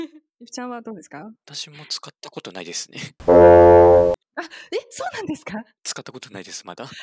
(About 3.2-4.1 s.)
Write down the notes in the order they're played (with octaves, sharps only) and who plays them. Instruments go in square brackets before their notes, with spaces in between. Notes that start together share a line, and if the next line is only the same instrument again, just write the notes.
[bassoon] F2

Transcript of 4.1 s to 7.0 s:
あ、え、そうなんですか？使ったことないです、まだ。